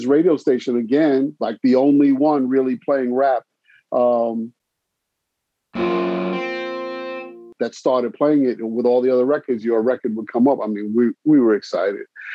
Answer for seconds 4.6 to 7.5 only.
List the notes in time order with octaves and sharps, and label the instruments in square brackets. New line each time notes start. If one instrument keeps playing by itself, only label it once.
[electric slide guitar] F#2 C4 [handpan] A#3 F4
[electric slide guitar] C4